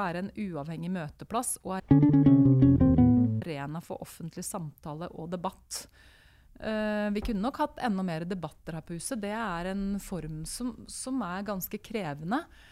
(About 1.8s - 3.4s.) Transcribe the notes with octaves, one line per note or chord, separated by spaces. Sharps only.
D3 C#4
D4
D3 C#4
C3 C#4
C3
F1 C#4
D#2 C4
A2 B3
A2